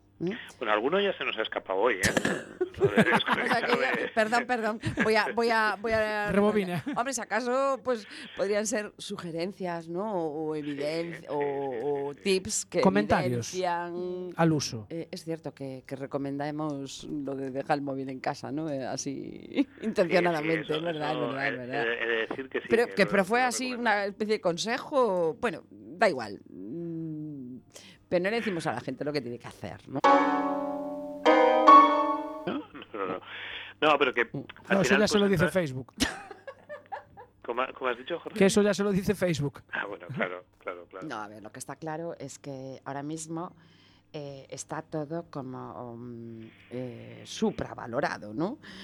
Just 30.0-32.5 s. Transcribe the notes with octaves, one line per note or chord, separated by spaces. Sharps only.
D3 F#3 C#4
B3 D#4 C5 G5
D4 D#4 A4 C#6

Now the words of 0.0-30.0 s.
¿M? claro. Bueno, alguno ya se nos ha escapado hoy, ¿eh? O sea, ya- perdón, perdón. Voy a, voy a, voy a Rebobina. Hombre, si acaso, pues podrían ser sugerencias, ¿no? O, evidencia, o, o tips que Comentarios. evidencian Al uso. Eh, es cierto que, que recomendamos lo de dejar el móvil en casa, ¿no? Eh, así intencionadamente, Sí, sí, es verdad, es verdad, es verdad. he- he de decir que sí, pero, que pero fue así una especie de consejo, bueno, da igual. Pero no le decimos a la gente lo que tiene que hacer, ¿no?